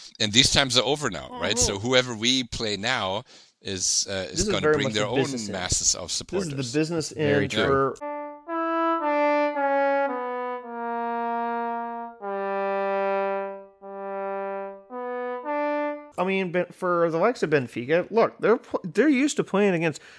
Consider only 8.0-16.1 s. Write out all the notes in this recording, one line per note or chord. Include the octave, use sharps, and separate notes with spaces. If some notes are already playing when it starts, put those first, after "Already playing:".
Already playing: D4
E4
D4
C#4
B3
A#3
G3
G3
B3
D4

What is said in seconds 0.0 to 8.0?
and these times are over now, right? So whoever we play now is uh, is going to bring their own masses of supporters. This is the business end for.